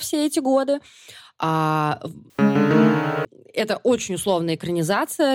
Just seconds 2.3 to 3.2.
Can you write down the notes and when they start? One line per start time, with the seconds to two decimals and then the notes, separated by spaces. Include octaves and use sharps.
2.39 C#3 G#3
2.54 D3 G#3
2.71 D#3 A3